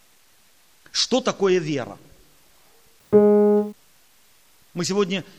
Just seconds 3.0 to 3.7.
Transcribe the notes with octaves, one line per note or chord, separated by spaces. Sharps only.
G#3